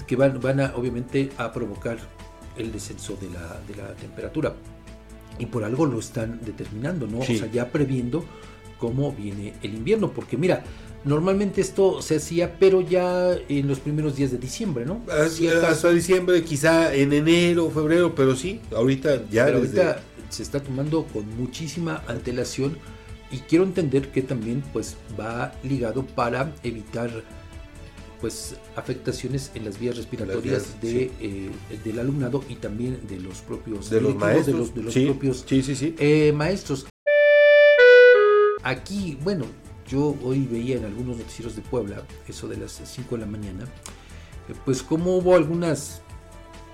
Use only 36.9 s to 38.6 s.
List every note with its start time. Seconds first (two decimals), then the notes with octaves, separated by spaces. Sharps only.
37.07 D5
37.78 B4
38.14 G#4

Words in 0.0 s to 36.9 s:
Que van, van a, obviamente a provocar el descenso de la, de la temperatura. Y por algo lo están determinando, ¿no? O sea, ya previendo cómo viene el invierno. Porque mira, Normalmente esto se hacía, pero ya en los primeros días de diciembre, ¿no? Hasta diciembre, quizá en enero, febrero, pero sí, ahorita ya. Pero ahorita se está tomando con muchísima antelación y quiero entender que también pues va ligado para evitar pues afectaciones en las vías respiratorias de, eh, del alumnado y también de los propios de los maestros de los, propios eh, maestros